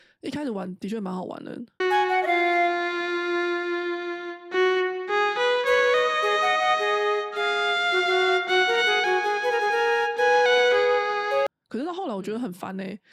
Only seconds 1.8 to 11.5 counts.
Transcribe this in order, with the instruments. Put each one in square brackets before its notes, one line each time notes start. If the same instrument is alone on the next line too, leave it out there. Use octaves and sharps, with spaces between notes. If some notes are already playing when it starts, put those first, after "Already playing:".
Already playing: [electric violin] F#4
[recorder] G#5
F#5
D#5
[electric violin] F4 [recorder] F5
[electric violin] F#4
G#4
B4
[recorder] B4 [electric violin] C#5
[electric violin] D#5
[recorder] G#4
F#5
F#5
G#4
[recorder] G#4 [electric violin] F5
[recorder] F#4
F#4
[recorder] F#4 [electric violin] F#5
[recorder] A#4
[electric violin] F#5
[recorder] G#4
[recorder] F#4 [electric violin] G#5
[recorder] G#4
B4
A#4
G#4
A#4
[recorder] B4 [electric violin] G#5
[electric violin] F#5
G#4
[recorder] C#5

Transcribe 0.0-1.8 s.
一开始玩的确蛮好玩的，